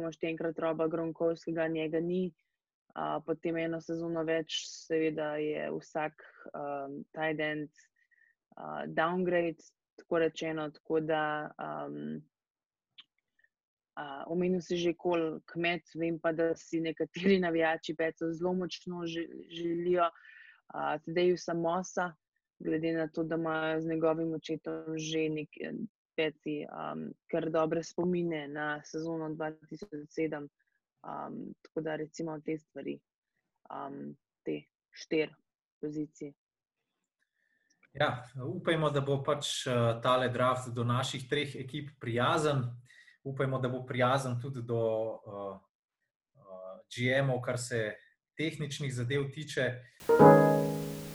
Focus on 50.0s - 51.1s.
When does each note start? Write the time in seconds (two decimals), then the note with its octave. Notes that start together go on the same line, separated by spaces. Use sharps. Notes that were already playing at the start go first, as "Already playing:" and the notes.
50.09 A#4
50.19 D#3 G#3 C#4 G#4 B4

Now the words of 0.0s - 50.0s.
imaš enkrat roba Gronkovskega, njega ni. Uh, potem eno sezono več, seveda je vsak um, tajdent uh, downgrade, tako rečeno. Tako da um, uh, omenil si že kol kmet, vem pa, da si nekateri navijači peco zelo močno želijo, uh, tudi v samosa glede na to, da ima z njegovim očetom že nekaj peti, um, kar dobre spomine na sezono 2007. Um, tako da recimo te stvari, um, te štiri pozicije. Ja, upajmo, da bo pač uh, tale draft do naših treh ekip prijazen. Upajmo, da bo prijazen tudi do uh, uh, GM-ov, kar se tehničnih zadev tiče.